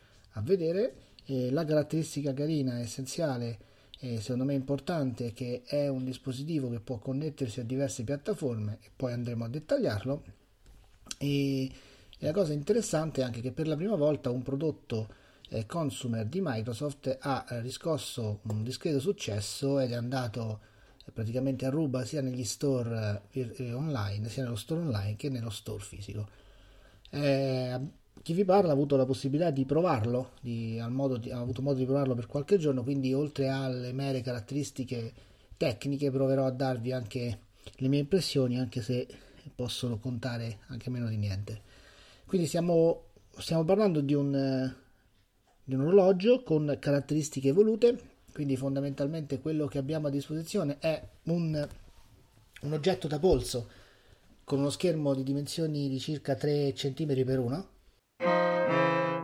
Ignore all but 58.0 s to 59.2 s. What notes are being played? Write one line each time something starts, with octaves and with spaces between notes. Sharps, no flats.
F3 D#4 C5
C#3 E3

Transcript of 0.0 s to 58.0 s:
a vedere. E la caratteristica carina, essenziale e secondo me importante è che è un dispositivo che può connettersi a diverse piattaforme e poi andremo a dettagliarlo. E, e la cosa interessante è anche che per la prima volta un prodotto eh, consumer di Microsoft ha eh, riscosso un discreto successo ed è andato eh, praticamente a ruba sia negli store online, sia nello store online che nello store fisico. Eh, chi vi parla ha avuto la possibilità di provarlo, di, di, ha avuto modo di provarlo per qualche giorno, quindi oltre alle mere caratteristiche tecniche proverò a darvi anche le mie impressioni, anche se possono contare anche meno di niente. Quindi stiamo, stiamo parlando di un di un orologio con caratteristiche evolute, quindi fondamentalmente quello che abbiamo a disposizione è un, un oggetto da polso con uno schermo di dimensioni di circa 3 cm per 1